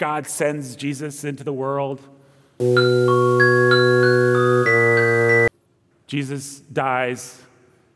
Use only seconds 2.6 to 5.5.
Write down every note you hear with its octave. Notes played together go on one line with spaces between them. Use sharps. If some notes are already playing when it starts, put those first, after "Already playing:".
Already playing: B2
F6
C#6
G#6
F6
F#6
D#6
A#2 B6
G6
B6